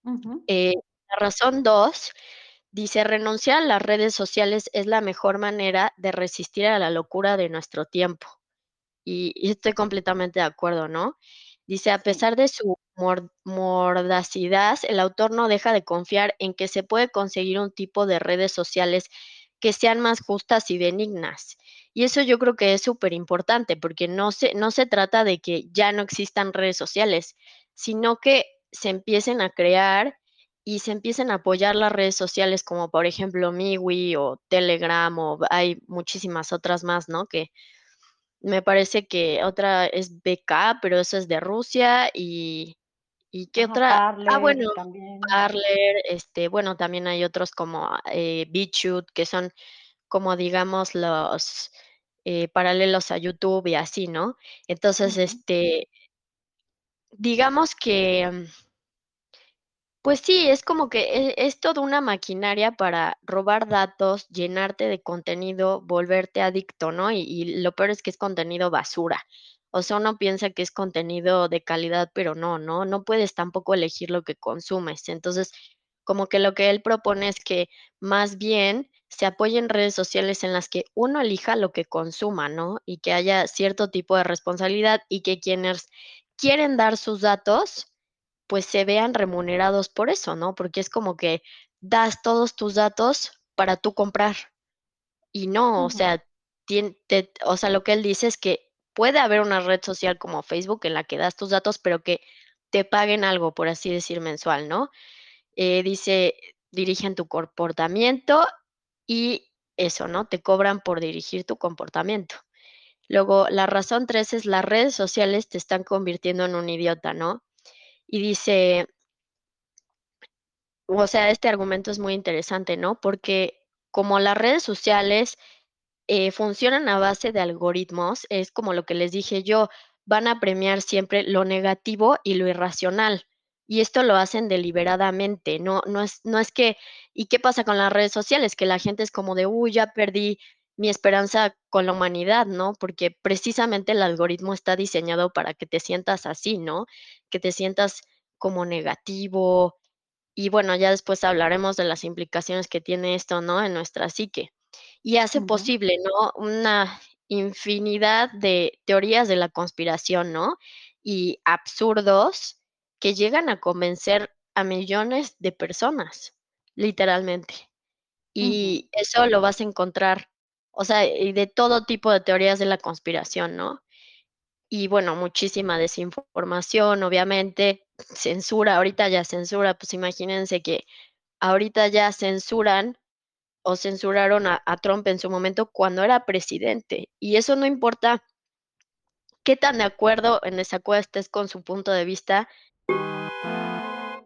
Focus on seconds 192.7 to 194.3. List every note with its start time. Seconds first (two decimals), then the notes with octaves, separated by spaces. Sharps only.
192.89 D#3 G3 G4 B4 G#5 C6
193.44 F3 A3 B3
193.83 C5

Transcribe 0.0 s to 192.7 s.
Eh, la razón 2 dice: "Renunciar a las redes sociales es la mejor manera de resistir a la locura de nuestro tiempo". Y y estoy completamente de acuerdo, ¿no? Dice: "A pesar de su mordacidad, el autor no deja de confiar en que se puede conseguir un tipo de redes sociales que sean más justas y benignas". Y eso yo creo que es superimportante, porque no se no se trata de que ya no existan redes sociales, sino que se empiecen a crear y se empiecen a apoyar las redes sociales, como por ejemplo Mewe o Telegram, o hay muchísimas otras más, ¿no? Que me parece que otra es VK, pero eso es de Rusia, y y, ¿qué Ajá, otra? Ah, bueno, también. Parler, este, bueno, también hay otros como, eh, BitChute, que son como, digamos, los, eh, paralelos a YouTube y así, ¿no? Entonces, este digamos que, mm pues sí, es como que e es toda una maquinaria para robar datos, llenarte de contenido, volverte adicto, ¿no? Y y lo peor es que es contenido basura. O sea, uno piensa que es contenido de calidad, pero no, ¿no? No puedes tampoco elegir lo que consumes. Entonces, como que lo que él propone es que, más bien, se apoyen redes sociales en las que uno elija lo que consuma, ¿no? Y que haya cierto tipo de responsabilidad, y que quienes quieren dar sus datos, pues se vean remunerados por eso, ¿no? Porque es como que das todos tus datos para tú comprar. Y no, o sea, te o sea, lo que él dice es que puede haber una red social como Facebook en la que das tus datos, pero que te paguen algo, por así decir, mensual, ¿no? Eh, dice dirigen tu comportamiento y eso, ¿no? Te cobran por dirigir tu comportamiento. Luego, la razón tres es las redes sociales te están convirtiendo en un idiota, ¿no? Y dice, o sea, este argumento es muy interesante, ¿no? Porque como las redes sociales eh, funcionan a base de algoritmos, es como lo que les dije yo, van a premiar siempre lo negativo y lo irracional. Y esto lo hacen deliberadamente, no, no, es, no es que, ¿y qué pasa con las redes sociales? Que la gente es como de, uy, ya perdí mi esperanza con la humanidad, ¿no? Porque precisamente el algoritmo está diseñado para que te sientas así, ¿no? Que te sientas como negativo. Y bueno, ya después hablaremos de las implicaciones que tiene esto, ¿no? En nuestra psique. Y hace posible, ¿no? Una infinidad de teorías de la conspiración, ¿no? Y absurdos que llegan a convencer a millones de personas, literalmente. Y eso lo vas a encontrar, o sea, y de todo tipo de teorías de la conspiración, ¿no? Y bueno, muchísima desinformación, obviamente, censura, ahorita ya censura, pues imagínense que ahorita ya censuran o censuraron a a Trump en su momento cuando era presidente, y eso no importa qué tan de acuerdo en desacuerdo estés con su punto de vista,